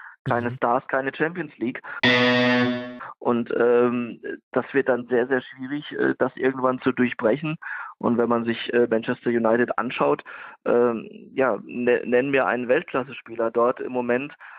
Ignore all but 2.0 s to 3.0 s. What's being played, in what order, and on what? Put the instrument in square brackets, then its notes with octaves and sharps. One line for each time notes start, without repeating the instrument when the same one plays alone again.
[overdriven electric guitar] B2